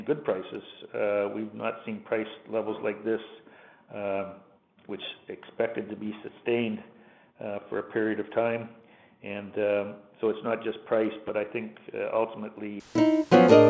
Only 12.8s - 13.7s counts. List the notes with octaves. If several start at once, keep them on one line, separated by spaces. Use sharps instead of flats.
D#4 E4
F3 F#3 B3 C#4 F4
A2 D4 G#4 A#4 D#5